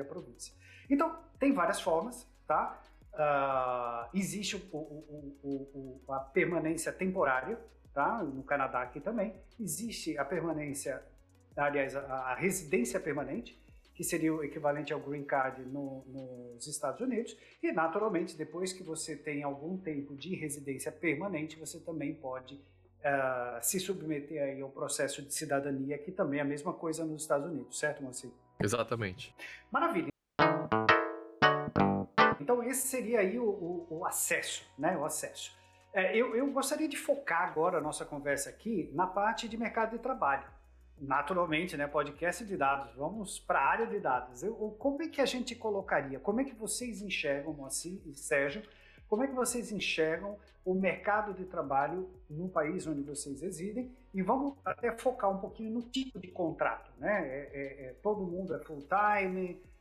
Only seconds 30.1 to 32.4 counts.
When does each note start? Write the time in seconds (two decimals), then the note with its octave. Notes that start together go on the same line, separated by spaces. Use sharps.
30.39 D3 E3 D#4
30.72 A2
30.89 E4 F#4 A4 A#4 C5 D#5
31.42 D3 F#4 C#5 D#5 F#5
31.76 G1 G2
32.18 A3 D4 G4 A4 B4 C5